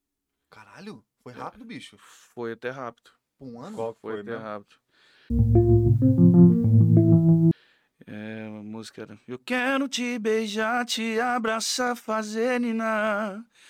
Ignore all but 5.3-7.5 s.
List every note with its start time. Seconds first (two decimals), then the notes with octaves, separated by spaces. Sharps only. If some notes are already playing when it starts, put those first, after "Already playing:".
Already playing: C2 A#3
5.39 A2
5.55 F4
5.70 A2
5.86 C3
6.02 C4
6.18 F3
6.34 F3
6.50 A#3
6.65 A2
6.81 E3
6.97 E4
7.12 E3
7.29 E3